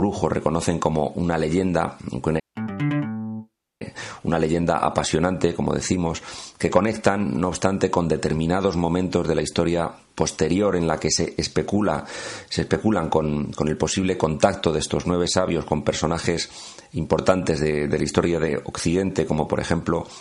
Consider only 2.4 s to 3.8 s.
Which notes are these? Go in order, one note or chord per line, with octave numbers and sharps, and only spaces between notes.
A2
G2
D3
D3
A2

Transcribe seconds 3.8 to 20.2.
una leyenda apasionante, como decimos, que conectan, no obstante, con determinados momentos de la historia posterior en la que se especula, se especulan con, el posible contacto de estos nueve sabios con personajes importantes de, de la historia de Occidente, como por ejemplo